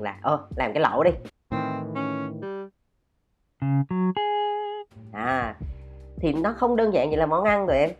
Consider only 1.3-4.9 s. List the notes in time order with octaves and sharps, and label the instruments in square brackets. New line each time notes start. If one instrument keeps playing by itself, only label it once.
[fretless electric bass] A2 D#3 E3 [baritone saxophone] C4
[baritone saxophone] C#4
G3
[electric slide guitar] C#3
F#3
G#4